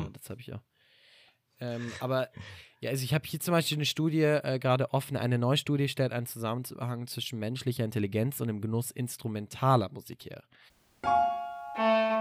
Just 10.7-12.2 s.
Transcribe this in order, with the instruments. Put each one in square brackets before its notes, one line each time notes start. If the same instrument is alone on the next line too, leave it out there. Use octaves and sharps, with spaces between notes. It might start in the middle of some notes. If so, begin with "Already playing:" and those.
[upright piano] F5 G#5 C#6
[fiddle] A3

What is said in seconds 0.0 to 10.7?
oben. Das habe ich ja. Ähm, aber ja, also ich habe hier zum Beispiel eine Studie äh, gerade offen. Eine neue Studie stellt einen Zusammenhang zwischen menschlicher Intelligenz und dem Genuss instrumentaler Musik her.